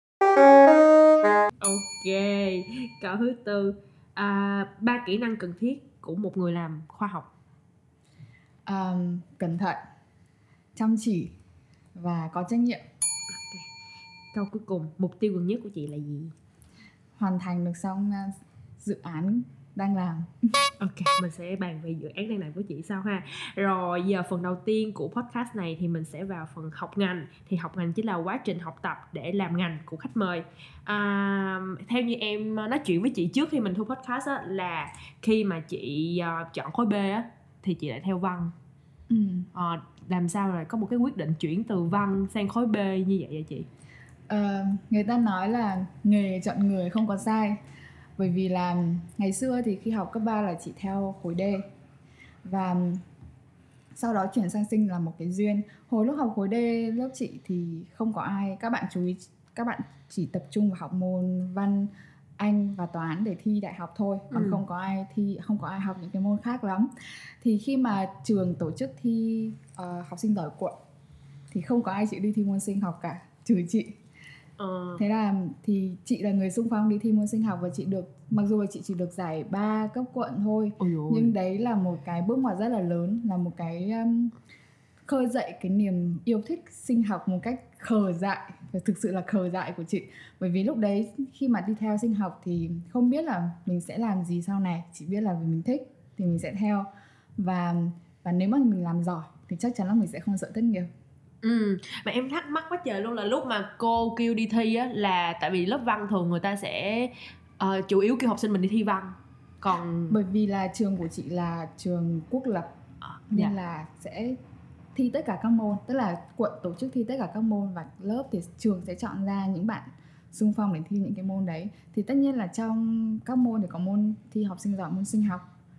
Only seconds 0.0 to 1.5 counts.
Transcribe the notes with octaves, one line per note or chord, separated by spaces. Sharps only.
G4
C#4
D#4
G#3